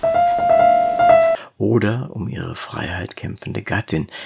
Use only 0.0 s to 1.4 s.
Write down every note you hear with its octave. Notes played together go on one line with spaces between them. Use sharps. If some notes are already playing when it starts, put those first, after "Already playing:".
E5
F5
F5
E5
F5
F5
E5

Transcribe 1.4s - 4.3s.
oder um ihre Freiheit kämpfende Gattin